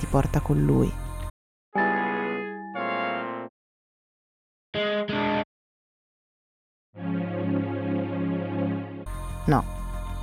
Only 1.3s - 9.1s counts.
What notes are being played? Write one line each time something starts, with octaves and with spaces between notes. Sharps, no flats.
C#2 G3 B3 E4 G#4 G#5 A6
A#2 G#3 A3 C4 C#5 F5
G#3
G#3 D4
G#2 F3 C#4